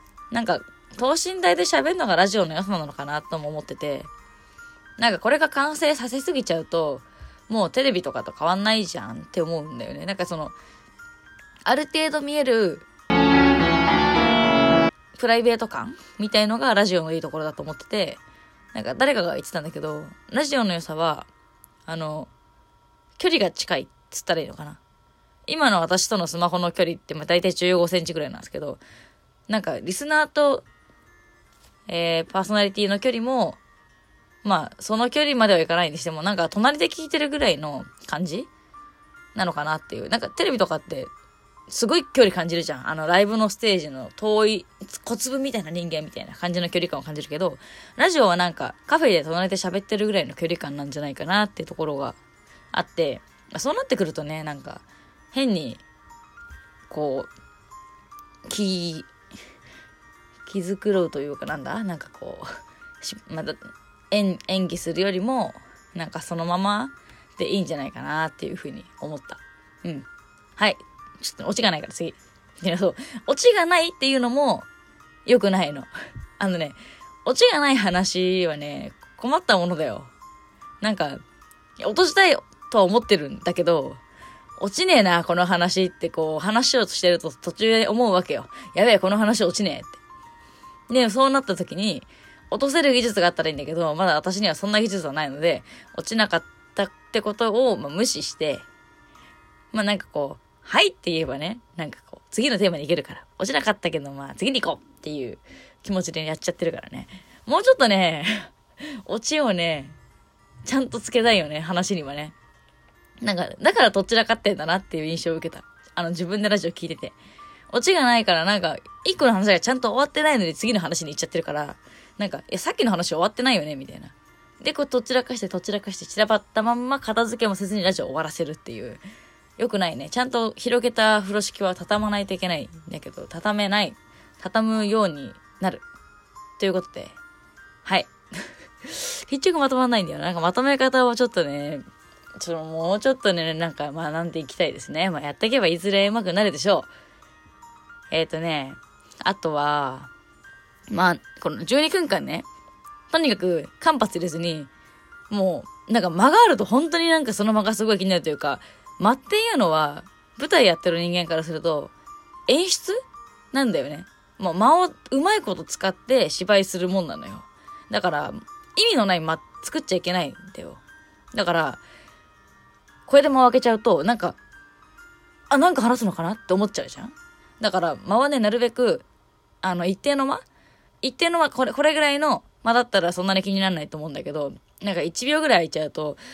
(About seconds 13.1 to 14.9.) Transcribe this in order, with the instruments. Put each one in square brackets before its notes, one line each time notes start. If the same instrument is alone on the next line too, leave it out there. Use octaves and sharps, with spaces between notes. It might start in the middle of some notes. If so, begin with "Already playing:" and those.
Already playing: [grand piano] D2 D3 F3 A3 [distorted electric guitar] C#4
[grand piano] D2
[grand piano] E3 [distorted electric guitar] C#4
[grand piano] D2 [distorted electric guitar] D4
[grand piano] A#3 [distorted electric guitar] E4
[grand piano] C#3
E3